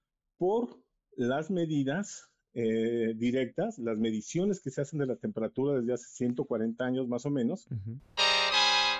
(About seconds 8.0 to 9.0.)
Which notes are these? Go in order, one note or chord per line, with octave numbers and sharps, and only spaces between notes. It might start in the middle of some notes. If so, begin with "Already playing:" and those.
G3 G#4 C5 D5 D#5 A#5
G3 C#4 C5 G#5 B5 D#6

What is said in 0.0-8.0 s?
por las medidas eh, directas, las mediciones que se hacen de la temperatura desde hace 140 años más o menos,